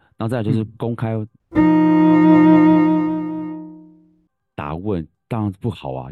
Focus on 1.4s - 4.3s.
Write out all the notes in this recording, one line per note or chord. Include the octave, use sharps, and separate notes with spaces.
F3 D#4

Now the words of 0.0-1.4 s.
那再来就是公开